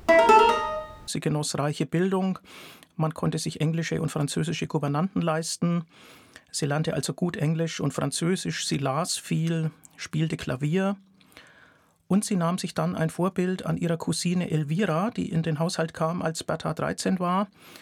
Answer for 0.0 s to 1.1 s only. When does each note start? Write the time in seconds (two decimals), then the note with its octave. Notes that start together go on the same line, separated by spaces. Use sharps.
0.09 E4
0.19 A#4
0.29 A4
0.39 A#4
0.49 D#5